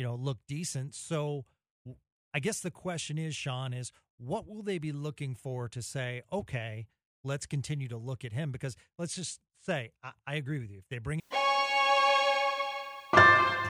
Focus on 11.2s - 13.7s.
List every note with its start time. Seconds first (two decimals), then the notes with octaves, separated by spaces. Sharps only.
11.33 C#5 G#5 C#6
13.13 C5 D6 A6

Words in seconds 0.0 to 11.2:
know, looked decent. So I guess the question is, Sean, is what will they be looking for to say, okay, let's continue to look at him? Because let's just say, I, I agree with you. If they bring